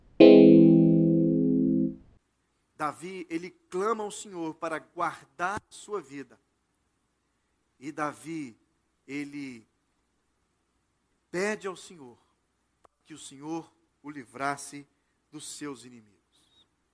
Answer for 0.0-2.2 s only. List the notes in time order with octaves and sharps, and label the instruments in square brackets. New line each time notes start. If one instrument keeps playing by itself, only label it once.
[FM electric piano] E3 G#3 C4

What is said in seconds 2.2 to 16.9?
Davi, ele clama ao Senhor para guardar sua vida. E Davi, ele pede ao Senhor que o Senhor o livrasse dos seus inimigos.